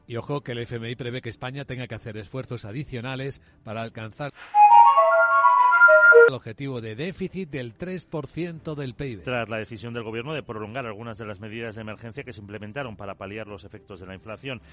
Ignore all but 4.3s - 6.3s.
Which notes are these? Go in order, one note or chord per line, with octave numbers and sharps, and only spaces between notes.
G#5
A#5
C#6
E5
F6
C#6
B5
B5
F6
D#5
F6
A#4